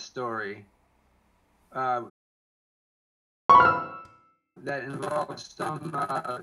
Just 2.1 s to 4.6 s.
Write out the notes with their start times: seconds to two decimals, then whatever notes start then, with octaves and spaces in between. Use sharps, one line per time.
3.49 C#6
3.55 B5
3.60 F6
3.65 E6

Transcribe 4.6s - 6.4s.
that involves some uh,